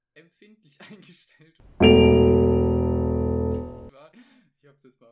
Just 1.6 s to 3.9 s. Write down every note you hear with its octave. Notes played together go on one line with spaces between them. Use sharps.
E1 A3 D7 F7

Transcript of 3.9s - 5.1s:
war. Ich habe es jetzt mal